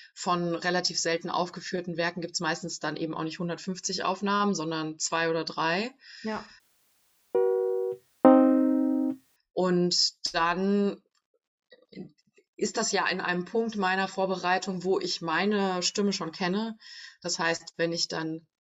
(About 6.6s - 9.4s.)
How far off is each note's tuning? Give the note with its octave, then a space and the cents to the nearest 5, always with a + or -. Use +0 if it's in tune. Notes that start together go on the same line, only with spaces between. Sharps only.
F#4 +35 B4 -45
C4 +0 D#4 +0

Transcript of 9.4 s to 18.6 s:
Und dann ist das ja in einem Punkt meiner Vorbereitung, wo ich meine Stimme schon kenne. Das heißt, wenn ich dann